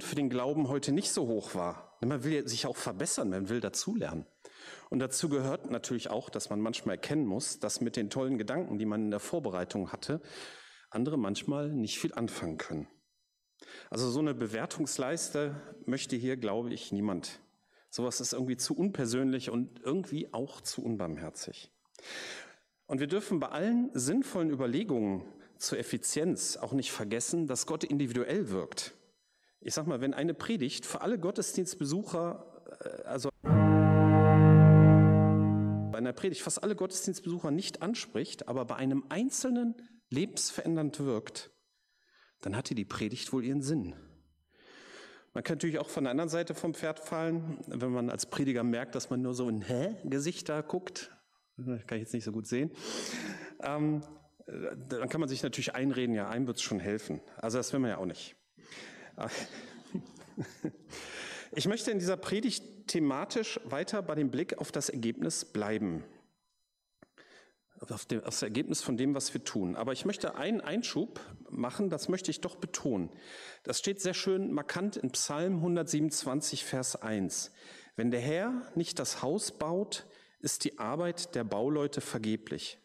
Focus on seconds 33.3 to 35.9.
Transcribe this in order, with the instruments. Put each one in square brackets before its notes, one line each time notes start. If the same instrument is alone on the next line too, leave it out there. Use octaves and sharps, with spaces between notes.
[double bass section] G#2 D#3